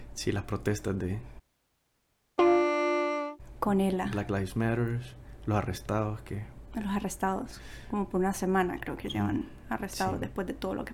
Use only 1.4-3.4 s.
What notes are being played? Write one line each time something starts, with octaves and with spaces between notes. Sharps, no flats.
D4 F4